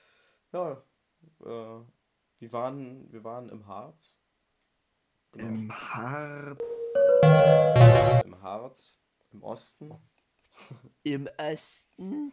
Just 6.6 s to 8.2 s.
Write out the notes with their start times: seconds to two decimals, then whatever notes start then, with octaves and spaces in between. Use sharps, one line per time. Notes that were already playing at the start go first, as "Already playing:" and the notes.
Already playing: A#4
6.95 C#5
7.09 B4
7.23 D#3 F5
7.32 D#5
7.39 C#5
7.47 B4 D#5
7.76 B2
7.80 A#2 C#5 F5
7.94 B2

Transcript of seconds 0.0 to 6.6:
Ja, äh, wir waren, wir waren im Harz. Genau. Im Harz.